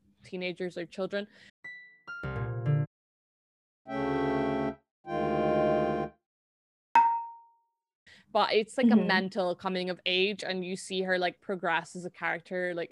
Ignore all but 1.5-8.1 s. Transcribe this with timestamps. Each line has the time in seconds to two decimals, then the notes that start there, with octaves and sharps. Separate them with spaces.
1.64 B6
2.07 F6
2.23 C2
2.36 A#2
2.66 D3
3.88 D2 C#3 A3 C#4 E5 G5
5.07 D2 D#3 G#3 F4 G5
6.95 A#5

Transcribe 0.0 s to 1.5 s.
teenagers or children